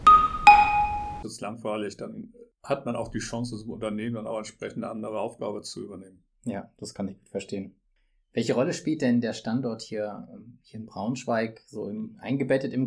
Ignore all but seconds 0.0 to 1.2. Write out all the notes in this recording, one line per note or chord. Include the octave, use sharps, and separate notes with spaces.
D#6
G#5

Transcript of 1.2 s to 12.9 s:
wird es langweilig, dann hat man auch die Chance, das Unternehmen dann auch entsprechend eine andere Aufgabe zu übernehmen. Ja, das kann ich verstehen. Welche Rolle spielt denn der Standort hier, ähm, hier in Braunschweig, so im, eingebettet im